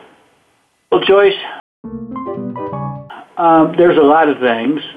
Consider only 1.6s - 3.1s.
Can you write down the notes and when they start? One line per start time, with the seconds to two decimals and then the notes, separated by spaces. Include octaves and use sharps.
1.84 C2 A3 A#3
2.11 C4 C6
2.26 F4 G4 D5
2.37 B2 G3 B3
2.56 D#4 G4 B4 D5 B5
2.72 D#2 C#3 G3 D5 G#5 C#6